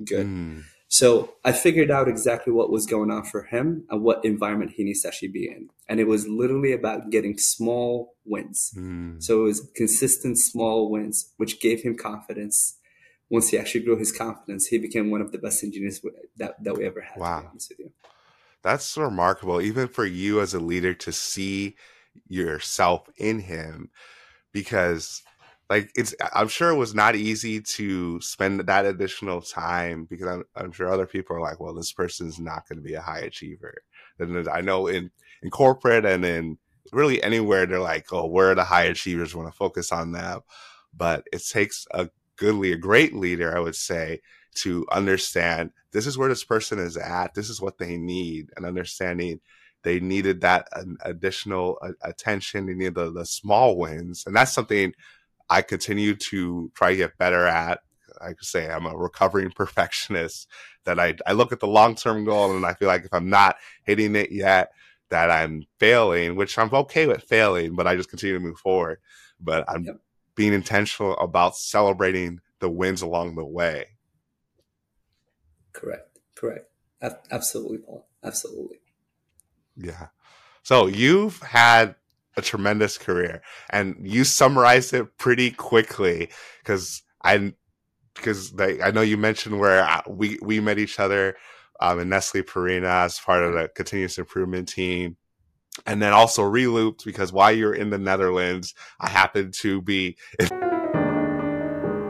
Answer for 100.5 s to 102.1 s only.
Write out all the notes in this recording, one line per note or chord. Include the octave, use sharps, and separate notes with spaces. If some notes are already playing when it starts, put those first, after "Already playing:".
F#4
F4
E4
D#4
F1 D#2 D#3 G#3 D4
D4
D#4
D4
D#4
D#3 G#3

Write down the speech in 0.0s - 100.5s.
good. Mm. so i figured out exactly what was going on for him and what environment he needs to actually be in. And it was literally about getting small wins. Mm. so it was consistent small wins which gave him confidence. Once he actually grew his confidence he became one of the best engineers that, that we ever had wow. that's remarkable even for you as a leader to see yourself in him because like it's i'm sure it was not easy to spend that additional time because i'm, I'm sure other people are like well this person's not going to be a high achiever. And i know in in corporate and in really anywhere they're like oh where are the high achievers want to focus on that but it takes a goodly a great leader i would say to understand this is where this person is at this is what they need and understanding they needed that additional attention. They needed the, the small wins. And that's something I continue to try to get better at. I could say I'm a recovering perfectionist that I, I look at the long term goal and I feel like if I'm not hitting it yet, that I'm failing, which I'm okay with failing, but I just continue to move forward. But I'm yep. being intentional about celebrating the wins along the way. Correct. Correct. Absolutely, Paul. Absolutely. Yeah. So you've had a tremendous career and you summarized it pretty quickly because I, because I know you mentioned where uh, we, we met each other um, in Nestle Purina as part of the continuous improvement team. And then also relooped because while you're in the Netherlands, I happened to be in